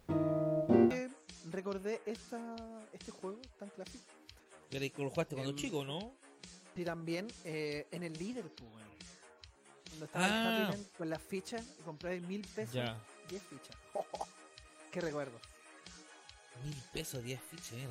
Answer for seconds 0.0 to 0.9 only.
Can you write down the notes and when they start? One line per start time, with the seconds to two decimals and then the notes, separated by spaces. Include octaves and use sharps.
0.09 D#3 E4 D#5
0.69 A#2 C4 F#4 G4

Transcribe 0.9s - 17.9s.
Porque recordé esta, este juego tan clásico. Pero que lo jugaste cuando chico, ¿no? Y también eh, en el líder, pues, weón. Cuando estaba Ah. con las fichas y compré mil pesos, Ya. 10 fichas. ¡Qué recuerdo! Mil pesos, 10 fichas era.